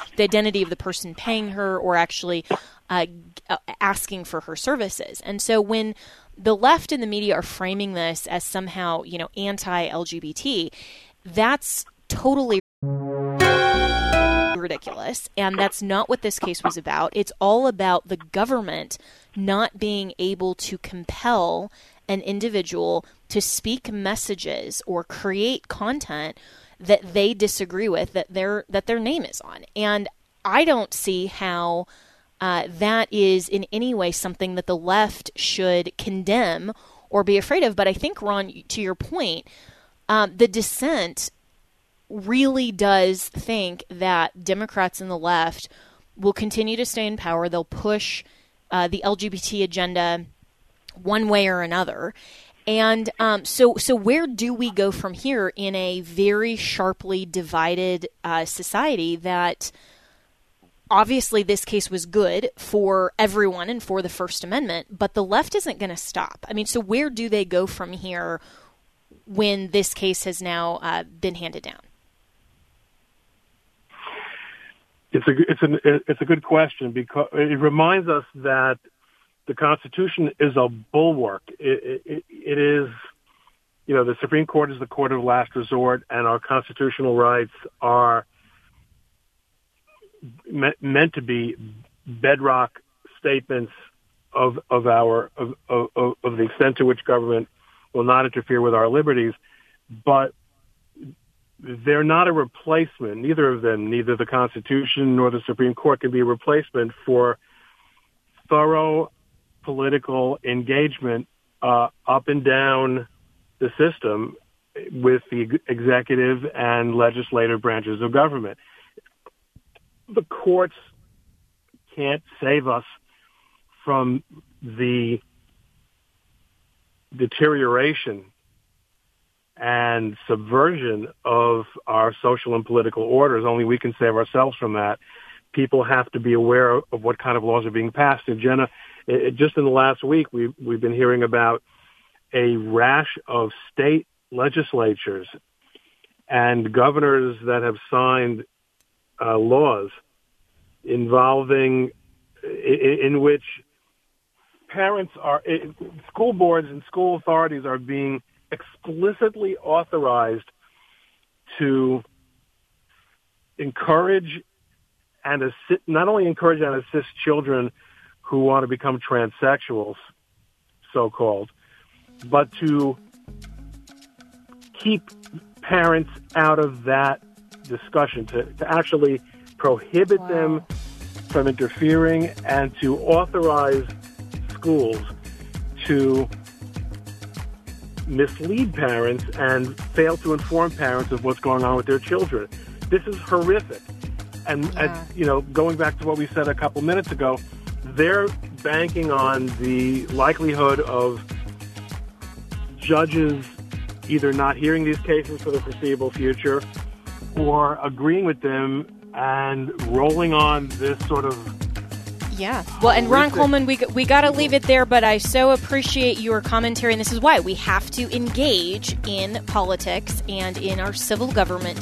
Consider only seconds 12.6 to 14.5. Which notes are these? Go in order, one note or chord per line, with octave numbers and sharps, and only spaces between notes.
C#3
F#4 C5 G5 F6 F#6 G#6
A#1
E4 D#7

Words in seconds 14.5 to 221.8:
ridiculous. And that's not what this case was about. It's all about the government not being able to compel an individual to speak messages or create content that they disagree with that their that their name is on. And I don't see how uh, that is in any way something that the left should condemn or be afraid of. But I think, Ron, to your point, um, the dissent really does think that Democrats and the left will continue to stay in power. They'll push uh, the LGBT agenda one way or another. And um, so, so where do we go from here in a very sharply divided uh, society that obviously this case was good for everyone and for the First Amendment, but the left isn't going to stop. I mean, so where do they go from here when this case has now uh, been handed down? It's a it's an it's a good question because it reminds us that the Constitution is a bulwark. It, it, it is, you know, the Supreme Court is the court of last resort, and our constitutional rights are me, meant to be bedrock statements of of our of, of, of the extent to which government will not interfere with our liberties, but they're not a replacement. Neither of them, neither the Constitution nor the Supreme Court, can be a replacement for thorough political engagement uh, up and down the system with the executive and legislative branches of government. The courts can't save us from the deterioration and subversion of our social and political orders. Only we can save ourselves from that. People have to be aware of what kind of laws are being passed. And Jenna, it, just in the last week, we've, we've been hearing about a rash of state legislatures and governors that have signed uh, laws involving in, in which parents are school boards and school authorities are being explicitly authorized to encourage and assist, not only encourage and assist children who want to become transsexuals, so called, but to keep parents out of that discussion, to, to actually prohibit wow. them from interfering and to authorize schools to mislead parents and fail to inform parents of what's going on with their children. This is horrific. And, yeah. and, you know, going back to what we said a couple minutes ago, they're banking on the likelihood of judges either not hearing these cases for the foreseeable future or agreeing with them and rolling on this sort of yeah. Well, and Ron Coleman, we, we got to leave it there, but I so appreciate your commentary, and this is why we have to engage in politics and in our civil government